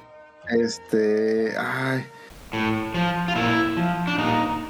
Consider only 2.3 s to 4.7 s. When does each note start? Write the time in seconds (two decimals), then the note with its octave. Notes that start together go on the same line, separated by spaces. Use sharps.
2.53 A2
2.94 F3
3.28 F4
3.35 A#2 E4
3.77 F3
4.08 D4
4.18 A#2 D#4